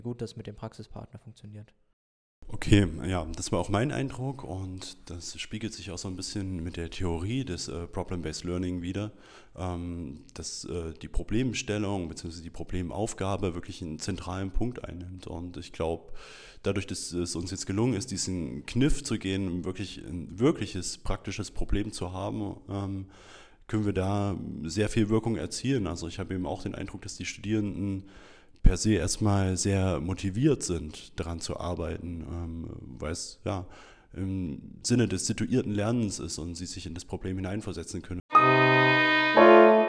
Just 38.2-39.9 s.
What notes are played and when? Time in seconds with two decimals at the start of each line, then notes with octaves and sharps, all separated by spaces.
38.35 C3 D#4 B4 D#6
39.36 A3 F4 A4 C#5 D5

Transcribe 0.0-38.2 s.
gut das mit dem Praxispartner funktioniert. Okay, ja, das war auch mein Eindruck und das spiegelt sich auch so ein bisschen mit der Theorie des äh, Problem-Based Learning wieder, ähm, dass äh, die Problemstellung bzw. die Problemaufgabe wirklich einen zentralen Punkt einnimmt. Und ich glaube, dadurch, dass es uns jetzt gelungen ist, diesen Kniff zu gehen, wirklich ein wirkliches praktisches Problem zu haben, ähm, können wir da sehr viel Wirkung erzielen. Also ich habe eben auch den Eindruck, dass die Studierenden per se erstmal sehr motiviert sind, daran zu arbeiten, ähm, weil es ja im Sinne des situierten Lernens ist und sie sich in das Problem hineinversetzen können